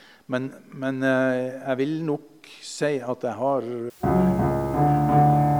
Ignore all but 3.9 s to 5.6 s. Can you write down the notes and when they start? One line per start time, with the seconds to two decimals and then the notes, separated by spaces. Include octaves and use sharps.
4.03 C#2 F#3
4.38 C#2 A2
4.74 D3
5.09 D3